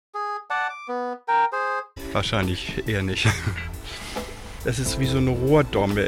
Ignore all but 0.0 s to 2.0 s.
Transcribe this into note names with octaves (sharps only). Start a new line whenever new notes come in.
G#4
D5 F#5 A5
D6
B3
A#4 G5
G#4 C5